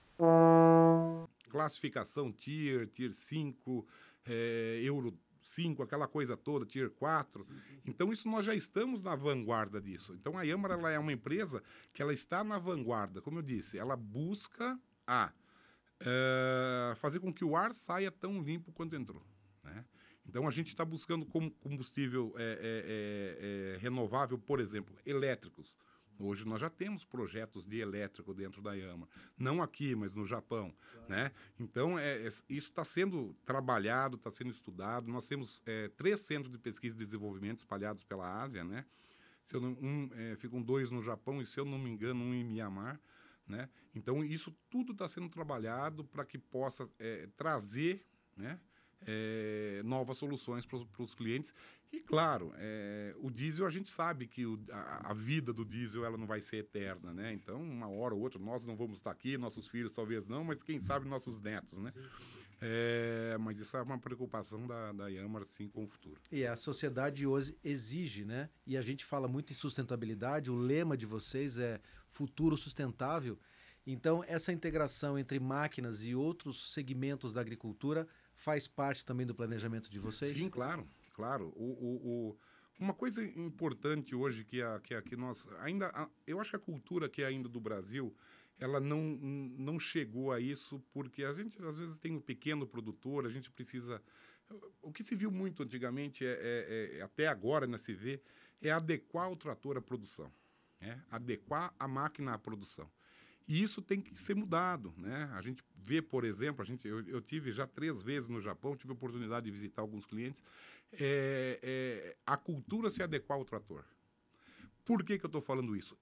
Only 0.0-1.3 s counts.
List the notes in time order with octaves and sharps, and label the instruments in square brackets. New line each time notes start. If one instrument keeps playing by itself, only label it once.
[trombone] E3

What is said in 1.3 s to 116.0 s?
classificação tier, tier 5, é, euro 5, aquela coisa toda, Tier 4. Sim, sim. Então, isso nós já estamos na vanguarda disso. Então, a Yamara ela é uma empresa que ela está na vanguarda. Como eu disse, ela busca a uh, fazer com que o ar saia tão limpo quanto entrou. Né? Então, a gente está buscando combustível é, é, é, renovável, por exemplo, elétricos, Hoje nós já temos projetos de elétrico dentro da Yama, não aqui, mas no Japão, claro. né? Então é, é isso está sendo trabalhado, está sendo estudado. Nós temos é, três centros de pesquisa e desenvolvimento espalhados pela Ásia, né? Se eu não, um, é, ficam dois no Japão e se eu não me engano um em Mianmar, né? Então isso tudo está sendo trabalhado para que possa é, trazer, né? É, novas soluções para os clientes. E, claro, é, o diesel, a gente sabe que o, a, a, vida do diesel ela não vai ser eterna, né? Então, uma hora ou outra, nós não vamos estar aqui, nossos filhos talvez não, mas quem sabe nossos netos, né? É, mas isso é uma preocupação da, da Yamar, sim, com o futuro. E a sociedade hoje exige, né? E a gente fala muito em sustentabilidade, o lema de vocês é futuro sustentável. Então, essa integração entre máquinas e outros segmentos da agricultura faz parte também do planejamento de vocês? Sim, claro, claro. O, o, o, uma coisa importante hoje que a, que a, que nós ainda, a, eu acho que a cultura que é ainda do Brasil, ela não, não chegou a isso porque a gente às vezes tem um pequeno produtor, a gente precisa o que se viu muito antigamente é, é, é até agora na vê é adequar o trator à produção, é adequar a máquina à produção. E isso tem que ser mudado, né? A gente vê, por exemplo, a gente, eu, eu tive já três vezes no Japão, tive a oportunidade de visitar alguns clientes, é, é, a cultura se adequar ao trator. Por que, que eu estou falando isso?